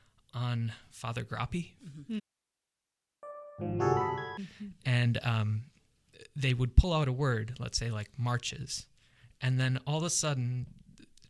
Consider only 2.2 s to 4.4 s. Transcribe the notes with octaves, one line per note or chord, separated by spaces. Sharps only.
D5
G#1 G#2 F3
G1 C2 G3 F#4 G#4 A4
B5
G#6